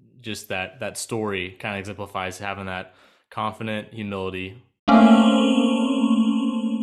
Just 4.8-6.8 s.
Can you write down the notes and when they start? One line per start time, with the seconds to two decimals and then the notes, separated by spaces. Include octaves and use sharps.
4.88 A3 A#3 C4 C#4